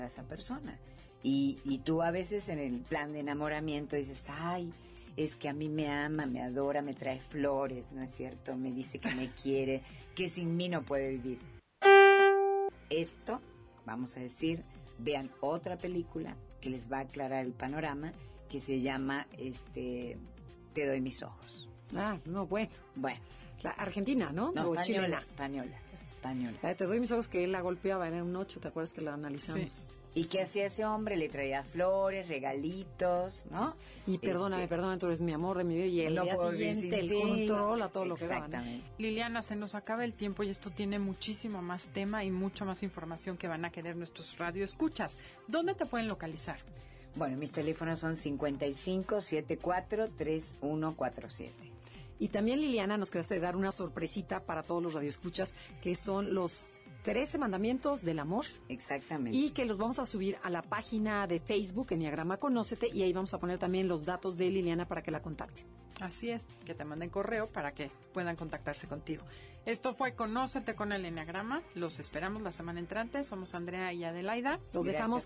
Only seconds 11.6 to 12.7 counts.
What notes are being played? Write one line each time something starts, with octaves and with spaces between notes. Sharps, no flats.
G4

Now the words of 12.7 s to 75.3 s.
Esto, vamos a decir, vean otra película que les va a aclarar el panorama, que se llama este Te doy mis ojos. Ah, no, bueno. Bueno. La Argentina, ¿no? No, española, española, española. te doy mis ojos que él la golpeaba, era un ocho, ¿te acuerdas que la analizamos? ¿Y qué hacía ese hombre? Le traía flores, regalitos, ¿no? Y perdóname, este, perdóname, tú eres mi amor de mi vida y el día siguiente el control a todo lo que Exactamente. Liliana, se nos acaba el tiempo y esto tiene muchísimo más tema y mucho más información que van a querer nuestros radioescuchas. ¿Dónde te pueden localizar? Bueno, mis teléfonos son 55 74 3147. Y también, Liliana, nos quedaste de dar una sorpresita para todos los radioescuchas, que son los 13 mandamientos del amor. Exactamente. Y que los vamos a subir a la página de Facebook, Enneagrama Conócete, y ahí vamos a poner también los datos de Liliana para que la contacten. Así es, que te manden correo para que puedan contactarse contigo. Esto fue Conócete con el Enneagrama. Los esperamos la semana entrante. Somos Andrea y Adelaida. Los dejamos